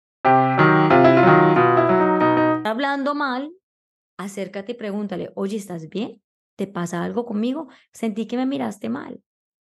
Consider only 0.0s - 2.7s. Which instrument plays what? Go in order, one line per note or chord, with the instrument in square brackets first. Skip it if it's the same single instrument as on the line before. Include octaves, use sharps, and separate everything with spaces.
[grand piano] C3 G4
D#3 F#3
C3 F4
E4
F4
D#3 F#3
B2 F4
E4
F#3
D#4
B2 D#4
D#4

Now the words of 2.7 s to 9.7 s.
hablando mal, acércate y pregúntale, oye, ¿estás bien? ¿Te pasa algo conmigo? Sentí que me miraste mal.